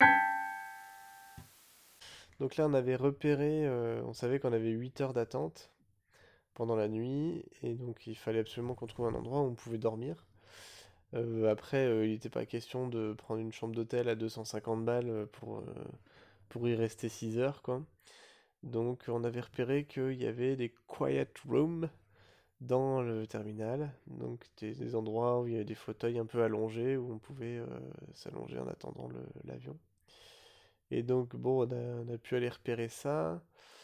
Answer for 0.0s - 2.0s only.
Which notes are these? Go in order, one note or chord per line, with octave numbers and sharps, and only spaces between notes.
G5 A5 G6 G#6 B6 C#7